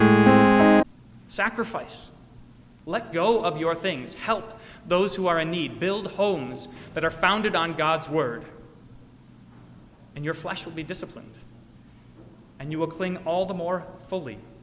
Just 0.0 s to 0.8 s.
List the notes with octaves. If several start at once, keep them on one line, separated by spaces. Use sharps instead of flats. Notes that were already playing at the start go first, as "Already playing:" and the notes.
Already playing: A2 G#3
C4
D#4